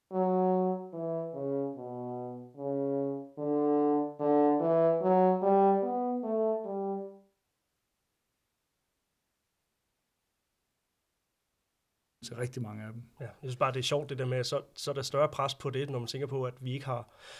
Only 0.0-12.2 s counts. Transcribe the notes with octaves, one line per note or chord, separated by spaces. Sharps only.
F#3
E3
C#3
B2
C#3
D3
D3
E3
F#3
G3
B3
A3
G3